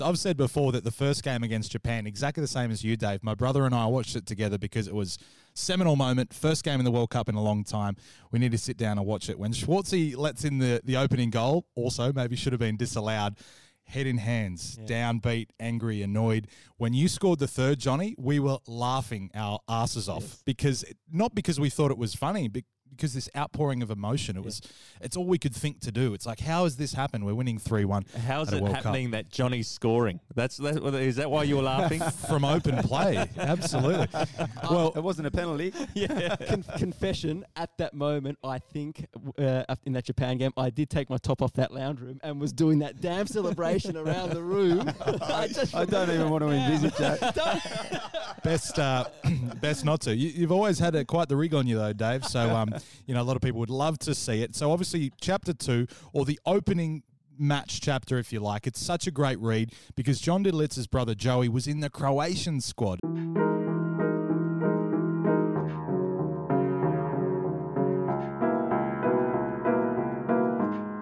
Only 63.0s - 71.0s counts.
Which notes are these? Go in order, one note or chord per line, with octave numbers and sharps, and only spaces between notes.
E3
G#3 D#4 A#4
E3
G#3 D#4 A#4
E3
G#3 D#4 A#4
E3
G#3 D#4 A#4
D#2
C#3 F#3
D#2
C#3 F#3
D#2
C#3 F#3
D#2
C#3 F#3
C#2
B2 A#3 E4 B4
C#2
B2 A#3 E4 B4
C#2
B2 A#3 E4 B4
C#2
B2 A#3 E4 B4
G#2